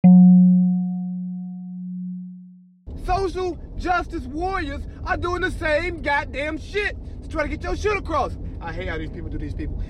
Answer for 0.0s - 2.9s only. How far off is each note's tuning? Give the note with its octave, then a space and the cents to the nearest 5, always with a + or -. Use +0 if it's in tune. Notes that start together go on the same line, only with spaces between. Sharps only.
F#3 -35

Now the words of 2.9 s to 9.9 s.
social justice warriors are doing the same goddamn shit to try to get your shit across. I hate how these people do these people.